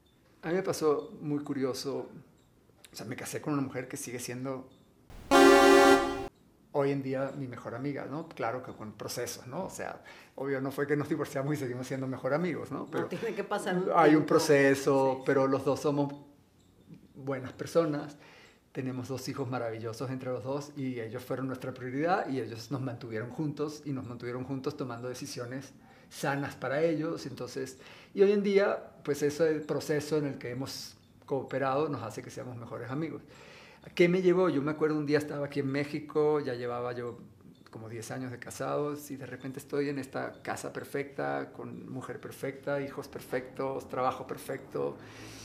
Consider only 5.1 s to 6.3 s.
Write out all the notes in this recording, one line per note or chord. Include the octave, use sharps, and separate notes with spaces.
C#4 F4 G4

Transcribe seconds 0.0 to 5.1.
A mí me pasó muy curioso, o sea, me casé con una mujer que sigue siendo